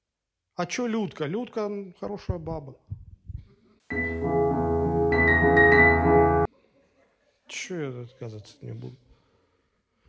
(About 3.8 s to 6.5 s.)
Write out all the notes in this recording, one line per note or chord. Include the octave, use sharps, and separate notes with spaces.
E2 B6
C#3 E3
E2
C#3 E3
E2 B6
A#6
C#3 E3
A#6
E2 B6
C#3 E3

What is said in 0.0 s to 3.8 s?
А что Людка? Людка хорошая баба.